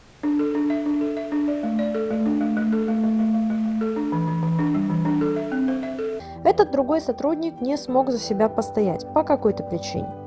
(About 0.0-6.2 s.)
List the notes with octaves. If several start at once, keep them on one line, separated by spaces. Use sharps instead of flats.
D4
A4
D4
E5
D4
A4
E5
D4
D5
A3
D5
A4
A3
D4
A3
A3
A4
A3
A3
A3
A3
A3
A3
A4
D4
E3
E3
E3
D4
G3
E3
D4
A4
E5
C4
C5
E5
A4